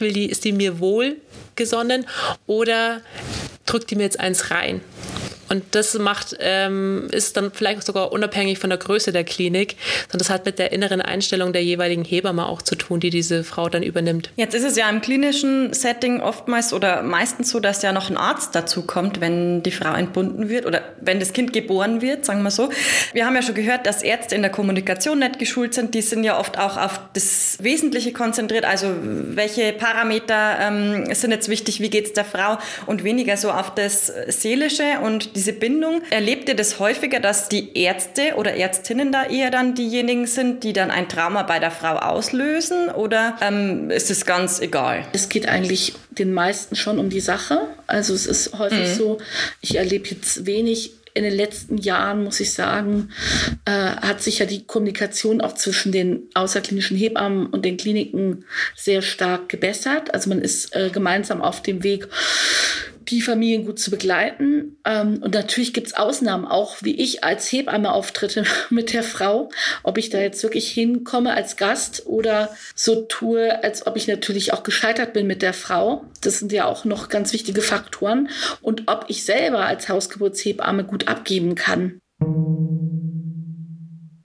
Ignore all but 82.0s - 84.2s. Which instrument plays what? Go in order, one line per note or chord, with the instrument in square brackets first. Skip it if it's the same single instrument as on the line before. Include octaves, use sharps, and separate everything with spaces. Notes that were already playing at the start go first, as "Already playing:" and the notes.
[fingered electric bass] D#3 E3